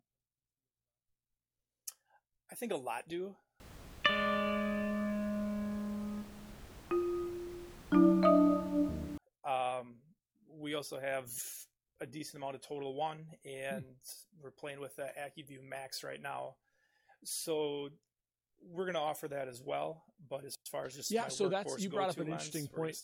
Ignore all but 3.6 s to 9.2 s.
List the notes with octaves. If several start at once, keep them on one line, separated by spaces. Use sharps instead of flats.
G#3 D5
F4
F#3 D4 E4
D#5 E5 D#6
D#2